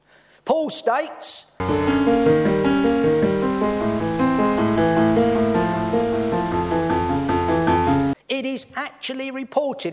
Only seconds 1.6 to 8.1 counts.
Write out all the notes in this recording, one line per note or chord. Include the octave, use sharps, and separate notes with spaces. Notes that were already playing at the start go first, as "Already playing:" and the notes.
Already playing: F#2
D3
C#4
A#3
D#3
G3
C#4
A#3
D#3
G3
C4
G#3
A2
E3
C4
G#3
A2
E3
A2
A#3
A2
F3
A2
A#3
A2
F3
F2
E3
F2
C#3
F2
E3
F2
C#3